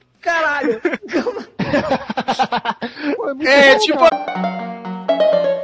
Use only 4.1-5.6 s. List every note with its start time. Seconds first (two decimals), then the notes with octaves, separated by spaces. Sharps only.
4.11 D4 G5
4.28 F#5
4.35 F#3
4.44 F5
4.59 A#3
4.85 F#3
5.08 C#4 E5
5.20 D#5
5.32 F3 D5
5.44 C#5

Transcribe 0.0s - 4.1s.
Caralho! Pô, muito É, bom, tipo cara.